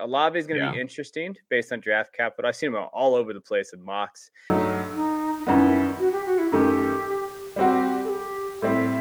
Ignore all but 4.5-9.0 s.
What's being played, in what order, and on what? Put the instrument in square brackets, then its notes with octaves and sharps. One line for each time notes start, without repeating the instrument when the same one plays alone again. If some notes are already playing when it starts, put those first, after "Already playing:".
Already playing: [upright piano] G2 F#3 A3 D#4
[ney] D#4
D#4
[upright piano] F#2 D#3 G3 B3 [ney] E4
[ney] F#4
G4
F#4
E4
[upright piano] F#2 D#3 A3 [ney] G4
[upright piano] G3 C4 F#4 [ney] G4
[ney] A4
G4
[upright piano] A2 G3 C4 [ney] E5